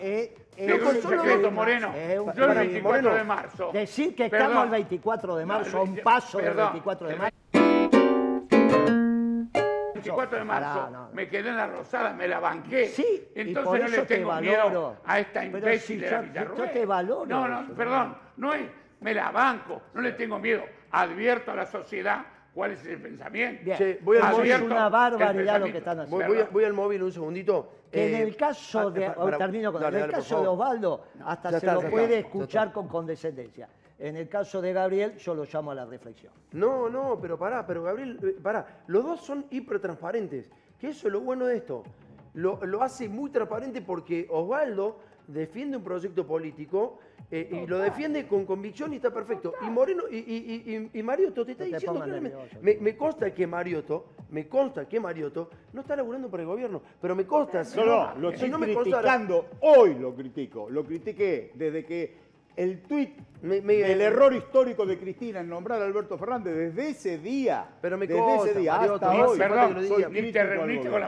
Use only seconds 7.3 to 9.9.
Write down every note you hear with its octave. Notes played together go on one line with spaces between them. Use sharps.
G3 G#3 B3 D4 E4 F4
C4 C#4 F#4 G4 A#4 D5
A3 A#3 C#4 F4 G4 B4
C2 D3 B3 C5 D#5
A#3
G#4 D5 F5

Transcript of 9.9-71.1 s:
24 de marzo Pará, me quedé en la Rosada, me la banqué. Sí, y Entonces no eso le te tengo valoro. miedo a esta imbécil si de la yo- te valoro No, no, eso. perdón, no es, me la banco, no le tengo miedo. Advierto a la sociedad cuál es el pensamiento. Bien, Che, voy al móvil. es una barbaridad lo que están haciendo. Voy, voy a- voy al móvil un segundito. Que en Eh, el caso ah, de, pa- para- termino con dale, en el dale, por caso de favor. Osvaldo, hasta Ya se está, lo ya puede está, escuchar con condescendencia. En el caso de Gabriel, yo lo llamo a la reflexión. No, no, pero pará, pero Gabriel, eh, pará. Los dos son hipertransparentes. Que eso es lo bueno de esto. Lo, lo hace muy transparente porque Osvaldo defiende un proyecto político eh, y lo defiende con convicción y está perfecto. Y Moreno y, y, y, y Mariotto te está No te diciendo claramente. Me, me consta que Mariotto, me consta que Mariotto no está laburando para el gobierno, pero me consta. si No, no, lo si estoy no me constara- criticando. Hoy lo critico. Lo critiqué desde que el tuit del error histórico de Cristina en nombrar a Alberto Fernández, desde ese día, Pero me desde consta, ese día Mariotto, hasta hoy, Perdón, ni te reuniste con la